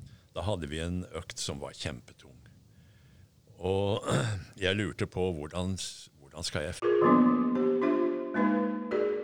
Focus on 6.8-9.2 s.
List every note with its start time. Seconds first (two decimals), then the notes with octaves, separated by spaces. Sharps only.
6.82 F4 G#4 A#4 B4
7.01 D#3 F3 F#3 A#3 B3 D4
7.55 G4 C5
7.82 D4 F4 C5 E5
8.34 G#3 A#3 D#4 B4
8.91 F#4 G#4 A#4 D5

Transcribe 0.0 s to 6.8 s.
Da hadde vi en økt som var kjempetung. Og jeg lurte på hvordan, hvordan skal jeg